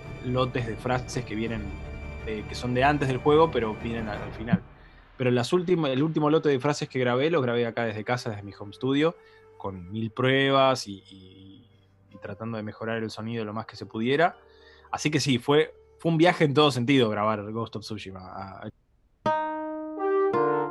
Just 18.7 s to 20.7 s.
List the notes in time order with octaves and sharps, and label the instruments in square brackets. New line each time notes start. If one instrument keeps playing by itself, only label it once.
[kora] D#4
[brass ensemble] G4
[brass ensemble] D3 A#4 [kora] F4